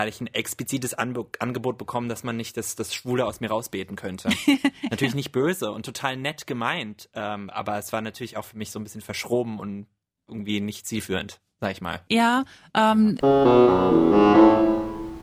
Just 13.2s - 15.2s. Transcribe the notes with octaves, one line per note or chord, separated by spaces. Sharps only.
C#3
B2
F#2
E2
G#2
A2